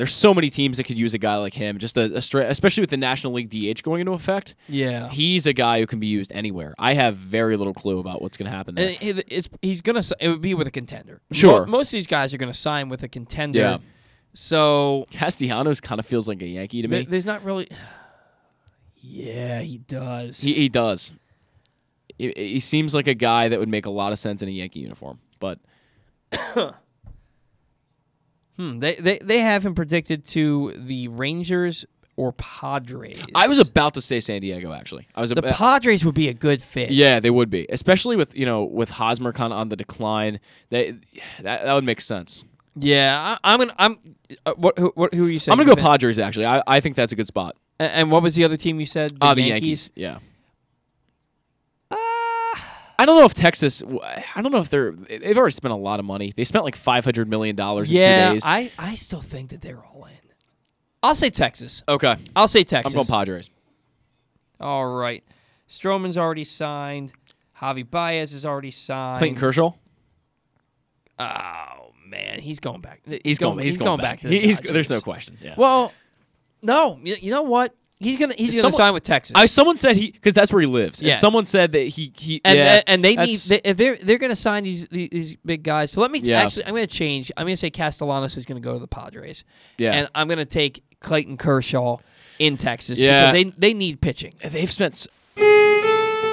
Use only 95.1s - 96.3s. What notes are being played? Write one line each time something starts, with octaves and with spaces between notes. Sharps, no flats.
G#4
A4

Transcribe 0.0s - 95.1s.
There's so many teams that could use a guy like him. Just a, a straight, especially with the National League DH going into effect. Yeah. he's a guy who can be used anywhere. I have very little clue about what's going to happen there. And it- it's he's gonna it would be with a contender. Sure. Mo- most of these guys are gonna sign with a contender. Yeah. So Castellanos kind of feels like a Yankee to me. there's not really. Yeah, he does. He, he does. He, he seems like a guy that would make a lot of sense in a Yankee uniform. But hmm. They, they they have him predicted to the Rangers or Padres. I was about to say San Diego. Actually, I was the Padres would be a good fit. Yeah, they would be, especially with you know with Hosmer kind of on the decline. They that that would make sense. Yeah, I, I'm gonna. I'm. Uh, what, who, what? Who are you saying? I'm gonna go Padres. Actually, I, I think that's a good spot. And, and what was the other team you said? Ah, the Yankees. Yeah. I don't know if Texas. I don't know if they're. They've already spent a lot of money. They spent like five hundred million dollars in Yeah, two days. I, I still think that they're all in. I'll say Texas. okay, I'll say Texas. I'm going Padres. All right. Stroman's already signed. Javy Baez is already signed. Clayton Kershaw. Oh man, he's going back. He's going. He's, going, back. to the he's, there's no question. Yeah. Well, no. You, you know what? He's gonna he's gonna sign with Texas. I someone said he because that's where he lives. Yeah. And someone said that he he and yeah, and, and they need they, if they're they're gonna sign these, these these big guys. So let me Yeah. actually I'm gonna change. I'm gonna say Castellanos is gonna go to the Padres. Yeah. and I'm gonna take Clayton Kershaw in Texas Yeah. because they they need pitching. they've spent.